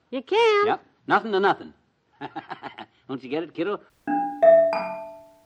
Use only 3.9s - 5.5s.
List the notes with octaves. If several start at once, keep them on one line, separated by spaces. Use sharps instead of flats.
D4
E5
A5